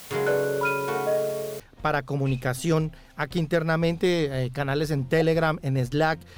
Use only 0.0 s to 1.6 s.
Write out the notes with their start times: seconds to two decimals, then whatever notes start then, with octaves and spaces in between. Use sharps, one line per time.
0.11 C#3 F#3 G#3
0.26 A4 B4 D5 F#6
0.61 B5 F6 D#7
0.88 A3 F#4
1.07 D#5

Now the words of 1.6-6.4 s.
para comunicación aquí internamente, eh, canales en Telegram, en Slack.